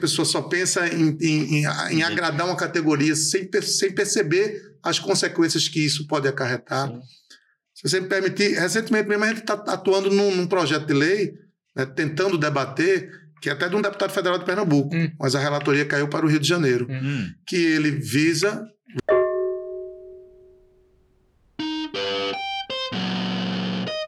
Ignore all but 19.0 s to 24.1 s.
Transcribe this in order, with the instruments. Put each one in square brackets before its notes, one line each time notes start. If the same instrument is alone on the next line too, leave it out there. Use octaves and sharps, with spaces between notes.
[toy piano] F#4 G#4 D#5
[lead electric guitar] D#4
G4 B4
G5
C5
A#2 F#3
D#5